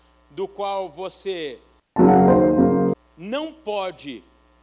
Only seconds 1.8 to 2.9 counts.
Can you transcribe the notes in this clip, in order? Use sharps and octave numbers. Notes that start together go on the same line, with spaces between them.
C#3 F#3 A#3 A5
F#5
F5
D#2 C5 D#5
C#3 F#3 A#3